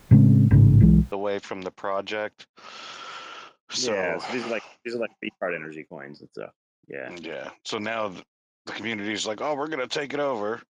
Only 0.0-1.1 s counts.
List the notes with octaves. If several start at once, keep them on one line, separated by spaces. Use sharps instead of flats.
A2 C#3 G#3 C4
A1 G#2 C#3
B1 E3 G#3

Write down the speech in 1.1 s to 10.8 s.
away from the project. So yeah. So these are like these are like card energy coins and stuff. Yeah. yeah. So now the community is like, "Oh, we're going to take it over."